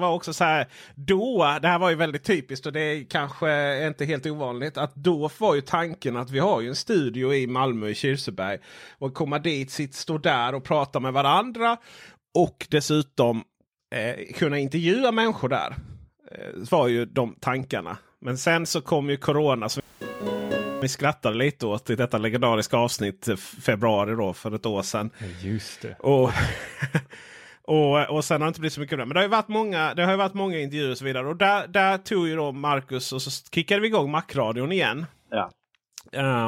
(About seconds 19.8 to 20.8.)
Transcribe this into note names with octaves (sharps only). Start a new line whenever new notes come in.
B3 C#5
G#3
B4
C#3
C#5
C#3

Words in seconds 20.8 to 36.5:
vi skrattade lite åt i detta legendariska avsnitt eh, februari då för ett år sedan. Just det. Och, och, och sen har det inte blivit så mycket av det. Men det har ju varit många, det har ju varit många intervjuer och så vidare. Och där, där tog ju då Marcus och så kickade vi igång Macradion igen. Ja. Eh,